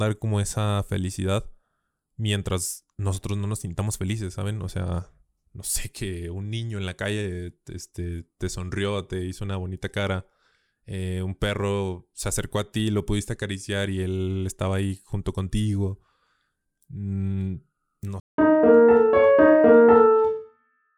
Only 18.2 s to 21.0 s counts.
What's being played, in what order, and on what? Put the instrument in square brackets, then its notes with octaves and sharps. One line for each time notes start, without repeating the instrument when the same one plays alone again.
[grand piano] D#4
A#3
A4
C#5
D#4
A#3
A4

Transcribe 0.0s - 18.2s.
dar como esa felicidad mientras nosotros no nos sintamos felices, ¿saben? O sea, no sé, que un niño en la calle este, te sonrió, te hizo una bonita cara, eh, un perro se acercó a ti, lo pudiste acariciar y él estaba ahí junto contigo. Mm, no